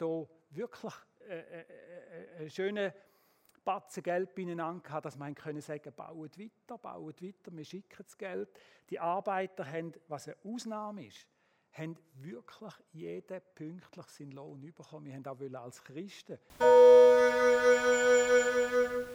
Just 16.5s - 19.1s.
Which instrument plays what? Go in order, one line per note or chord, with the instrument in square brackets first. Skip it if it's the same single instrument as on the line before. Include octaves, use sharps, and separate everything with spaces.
[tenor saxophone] B3 [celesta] B4 D#5 A#5